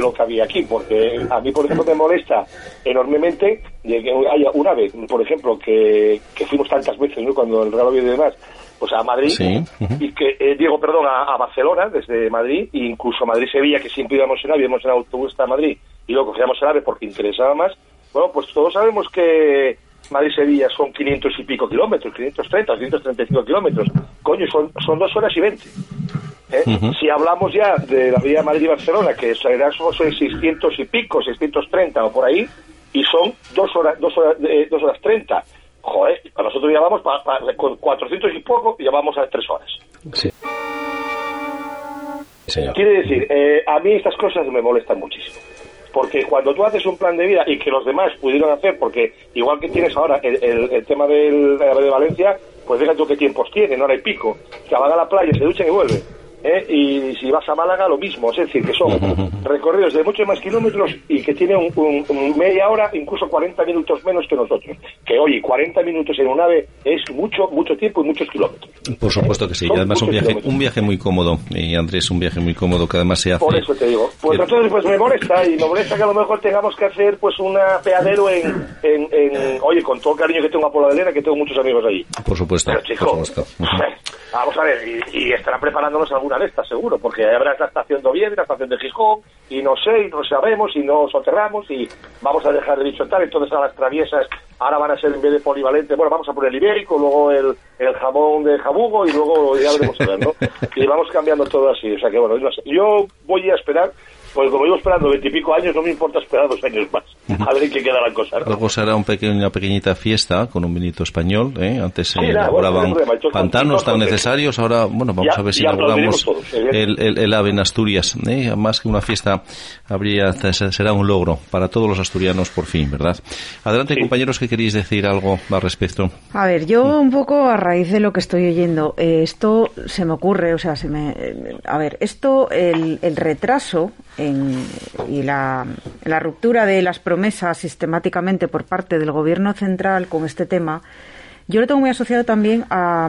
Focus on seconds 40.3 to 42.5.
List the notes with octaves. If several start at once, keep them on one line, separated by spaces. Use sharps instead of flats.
C#4 D4 A#4 D6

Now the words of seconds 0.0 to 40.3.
lo que había aquí, porque a mí, por ejemplo, me molesta enormemente que haya una vez, por ejemplo, que, que fuimos tantas veces, ¿no? Cuando el Real Oviedo y demás, pues a Madrid, Sí, y que, eh, digo, perdón, a, a Barcelona, desde Madrid, e incluso Madrid-Sevilla, que siempre íbamos en AVE, íbamos en autobús hasta Madrid, y luego cogíamos el AVE porque interesaba más, bueno, pues todos sabemos que Madrid-Sevilla son 500 y pico kilómetros, 530, 535 kilómetros, coño, son, son dos horas y 20. ¿eh? Ujú. Si hablamos ya de la vía Madrid-Barcelona, que será son 600 y pico, 630 o por ahí, y son dos horas, dos horas, eh, dos horas 30. Joder, nosotros ya vamos pa- pa- con 400 y poco, ya vamos a tres horas. Sí,